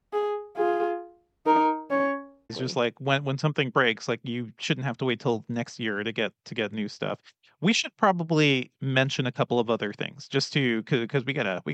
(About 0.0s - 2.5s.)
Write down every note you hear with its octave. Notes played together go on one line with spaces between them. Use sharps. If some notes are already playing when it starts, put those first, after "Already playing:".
G#4
F4 G#4
D#4 A#4
C#4 C#5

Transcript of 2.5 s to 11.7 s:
It's just like when when something breaks, like you shouldn't have to wait till next year to get to get new stuff. We should probably mention a couple of other things just to because we gotta we